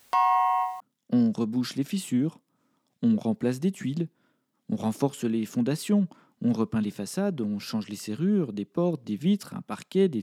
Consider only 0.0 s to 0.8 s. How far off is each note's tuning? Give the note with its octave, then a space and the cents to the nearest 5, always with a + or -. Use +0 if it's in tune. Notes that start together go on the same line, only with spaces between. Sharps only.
F#5 +0 A#5 +35 C#6 -40